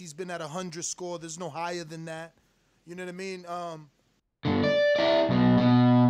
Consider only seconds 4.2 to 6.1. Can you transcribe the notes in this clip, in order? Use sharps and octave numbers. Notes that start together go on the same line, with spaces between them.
G2 D3
D5
E4 D5
B1 B2
B2